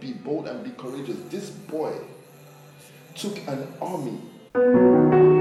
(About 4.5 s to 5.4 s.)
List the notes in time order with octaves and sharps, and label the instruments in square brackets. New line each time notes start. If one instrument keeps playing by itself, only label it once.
[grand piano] B3
F#3
D#3
F#4